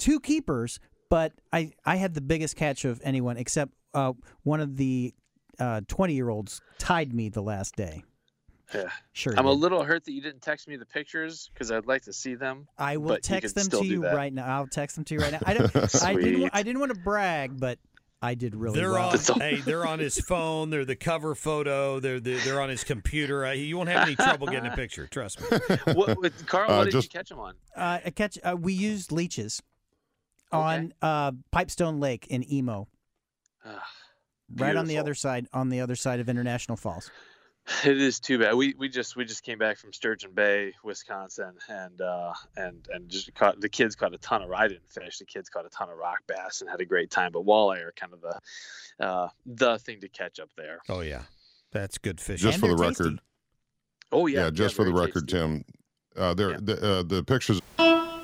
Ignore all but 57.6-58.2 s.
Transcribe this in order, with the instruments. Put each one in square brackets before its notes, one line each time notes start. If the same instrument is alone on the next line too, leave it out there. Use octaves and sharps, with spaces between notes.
[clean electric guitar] E4